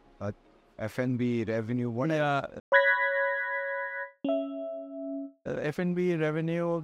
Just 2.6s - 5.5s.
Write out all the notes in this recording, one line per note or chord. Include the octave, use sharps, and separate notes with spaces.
C#5 B5 F#6 G#6 A#6 B6
C#4 E5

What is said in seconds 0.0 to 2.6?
Uh, F&B revenue. What? uh,